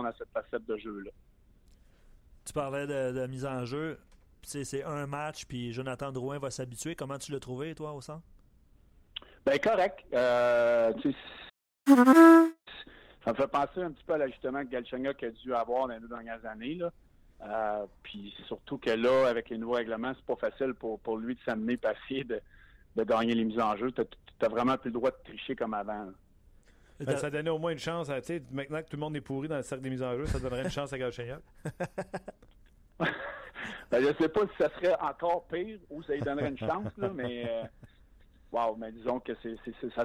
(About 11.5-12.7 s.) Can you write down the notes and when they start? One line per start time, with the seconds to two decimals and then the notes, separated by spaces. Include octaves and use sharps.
11.87 C#4
11.96 B3
12.05 C4
12.14 E4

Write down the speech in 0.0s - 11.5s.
dans cette facette de jeu-là. Tu parlais de, mise en jeu. C'est un match, puis Jonathan Drouin va s'habituer. Comment tu l'as trouvé, toi, au centre? Ben correct. Euh,